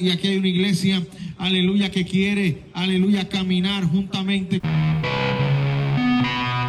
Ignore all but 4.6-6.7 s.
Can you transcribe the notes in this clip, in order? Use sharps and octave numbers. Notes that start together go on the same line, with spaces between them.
D#2
C2 B4
C#2
B3
B2 B5